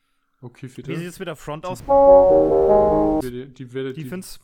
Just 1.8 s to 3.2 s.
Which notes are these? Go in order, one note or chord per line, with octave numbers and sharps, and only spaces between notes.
C#4
F#3
D#2
D#2
G#3
D#3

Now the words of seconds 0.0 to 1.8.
Okay, für Wie sieht es mit der Front aus?